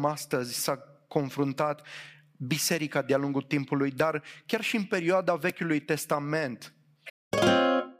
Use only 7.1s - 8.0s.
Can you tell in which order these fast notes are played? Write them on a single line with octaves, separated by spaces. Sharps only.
C#5 D#5 F4 C4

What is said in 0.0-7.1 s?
astăzi s-a confruntat biserica de-a lungul timpului, dar chiar și în perioada Vechiului Testament.